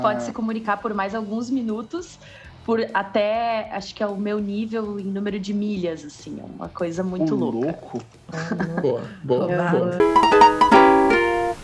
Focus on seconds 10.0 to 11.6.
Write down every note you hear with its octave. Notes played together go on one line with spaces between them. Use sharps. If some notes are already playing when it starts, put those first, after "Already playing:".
Already playing: E4 G#4 B4
B5
A#5
D#4 G#4 B4 A5
A#5
B5
C#4 E4 G4 B4 A#5
F4 A#4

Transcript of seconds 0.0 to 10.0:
pode se comunicar por mais alguns minutos, por até acho que é o meu nível em número de milhas, assim. É uma coisa muito Ô, louca. louco. Boa, boa, boa.